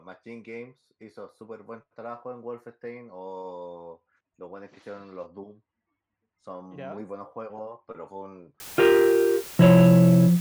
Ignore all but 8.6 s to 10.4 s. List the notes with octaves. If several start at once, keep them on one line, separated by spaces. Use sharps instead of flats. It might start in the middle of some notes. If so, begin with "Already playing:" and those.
F4 G4 A#4
C3 F3 E4 C#5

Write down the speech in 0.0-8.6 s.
Machine Games hizo súper buen trabajo en Wolfenstein o los buenos que hicieron los Doom. Son muy buenos juegos, pero fue un,